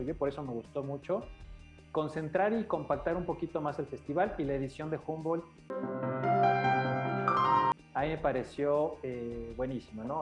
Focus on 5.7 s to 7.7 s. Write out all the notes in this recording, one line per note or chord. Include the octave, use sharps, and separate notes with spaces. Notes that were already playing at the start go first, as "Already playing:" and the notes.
Already playing: G3 C4
C3
C3
G3 F5
C4 G5
C3 G5
C3
G3
C4 D6
C6
D3 A#5
A#5